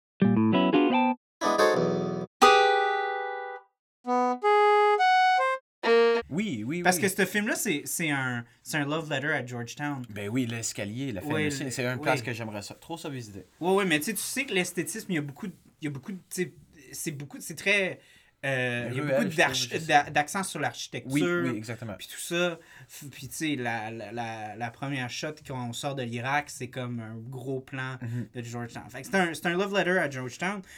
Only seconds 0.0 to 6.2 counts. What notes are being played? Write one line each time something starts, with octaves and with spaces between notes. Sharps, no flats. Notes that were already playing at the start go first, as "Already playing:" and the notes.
A#2 G3
A2
F#3 B3 C#4 E4
B3 D4 F4 F#4 G#4
B3 C5 E5 F#5 G5 A5
G#3 B3 D4 E4
G#3 D#4 F#4 A4 C5 C#5
B1 E2
G4 G#4 B4 D#6
B3
G#4
F#5
C5
A#3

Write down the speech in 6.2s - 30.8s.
Oui, oui, Parce oui. que ce film-là, c'est c'est un, c'est un love letter à Georgetown. Ben oui, l'escalier, la Oui, le- c'est une oui. place que j'aimerais trop ça visiter. Ouais, ouais, mais tu sais, tu sais que l'esthétisme, il y a beaucoup, de- il y a beaucoup, c'est beaucoup, c'est très, euh, il y a beaucoup d'accent sur l'architecture. Oui, oui, exactement. Puis tout ça, puis tu sais, la, la, la, première shot quand on sort de l'Irak, c'est comme un gros plan Mhm. de Georgetown. Fait c'est un, un love letter à Georgetown.